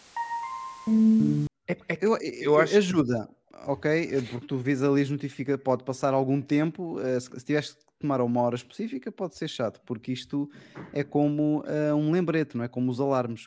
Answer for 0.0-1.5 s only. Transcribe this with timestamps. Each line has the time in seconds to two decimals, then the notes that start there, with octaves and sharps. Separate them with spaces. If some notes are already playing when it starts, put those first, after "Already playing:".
0.16 A#5
0.43 C6
0.87 A3
1.20 D3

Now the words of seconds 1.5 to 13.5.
é que Eu, eu acho- Ajuda, ok? Porque tu vês ali as notifica, pode passar algum tempo. eh, Se, se tiveres que tomar uma hora específica, pode ser chato, porque isto é como eh, um lembrete, não é? Como os alarmes.